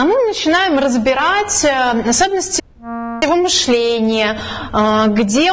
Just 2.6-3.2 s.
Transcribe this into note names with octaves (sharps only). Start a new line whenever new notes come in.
A#3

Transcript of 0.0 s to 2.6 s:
мы начинаем разбирать э, особенности